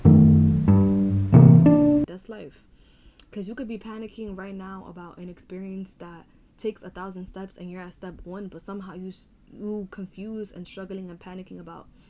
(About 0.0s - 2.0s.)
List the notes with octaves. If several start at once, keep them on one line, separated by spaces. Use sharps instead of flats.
F#2 D#3 A3
G2
A2 C3 E3 A#3
D4